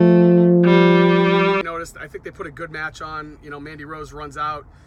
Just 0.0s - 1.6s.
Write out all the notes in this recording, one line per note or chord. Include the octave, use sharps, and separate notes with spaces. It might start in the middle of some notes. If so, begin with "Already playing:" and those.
Already playing: F3 A3
G3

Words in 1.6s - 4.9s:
noticed. I think they put a good match on. You know, Mandy Rose runs out,